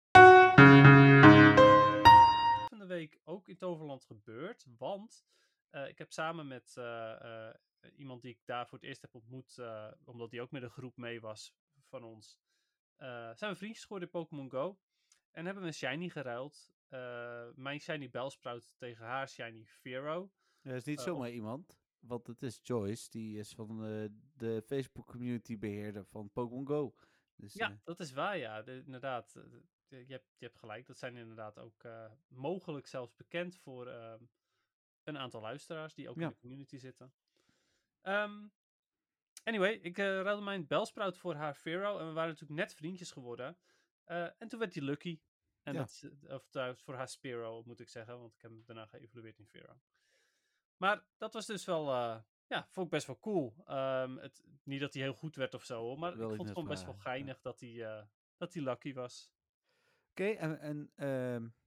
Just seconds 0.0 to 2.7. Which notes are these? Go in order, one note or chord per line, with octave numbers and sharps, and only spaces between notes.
F#4
C#3
C#3
G#2
C5
A#5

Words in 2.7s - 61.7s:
van de week ook in Toverland gebeurd, want eh, ik heb samen met eh, eh, iemand die ik daar voor het eerst heb ontmoet, omdat die ook met een groep mee was van ons, zijn we vriendjes geworden in Pokémon Go. En hebben we een shiny geruild. Mijn shiny Bellsprout tegen haar shiny Vero. Dat is niet zomaar iemand, want het is Joyce, die is van de Facebook community beheerder van Pokémon Go. Dus, Ja, dat is waar, ja. De- inderdaad, de- je, hebt, je hebt gelijk. Dat zijn inderdaad ook mogelijk zelfs bekend voor ehm, een aantal luisteraars die ook Ja. in de community zitten. Ehm, anyway, ik ruilde mijn Bellsprout voor haar Vero. En we waren natuurlijk net vriendjes geworden. Eh, en toen werd die Lucky. En Ja. dat, eh, of trouwens voor haar Spearow, moet ik zeggen. Want ik heb hem daarna geëvolueerd in Vero. Maar dat was dus wel... ja, vond ik best wel cool. Ehm, het, niet dat hij heel goed werd of zo, hoor, maar ik vond het gewoon best wel ja. geinig dat hij, dat hij lucky was. Oké, en, en ehm,